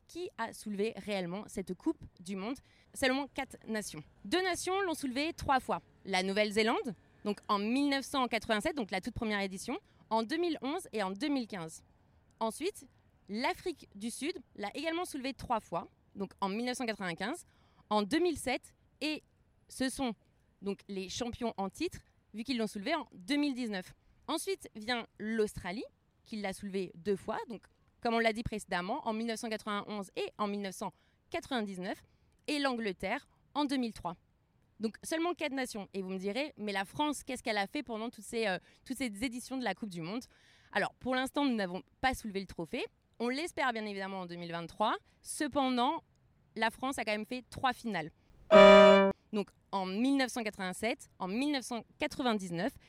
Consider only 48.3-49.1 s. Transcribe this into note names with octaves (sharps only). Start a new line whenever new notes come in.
G3 D5 D#5